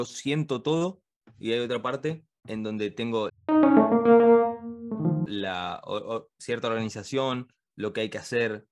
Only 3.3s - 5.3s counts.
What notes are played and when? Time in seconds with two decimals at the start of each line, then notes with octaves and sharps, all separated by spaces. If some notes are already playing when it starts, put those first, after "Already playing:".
3.49 D#4
3.63 C#4
3.77 A3
3.92 A#3
4.05 A#3
4.20 A#3
4.91 A3
5.00 D#3
5.05 F3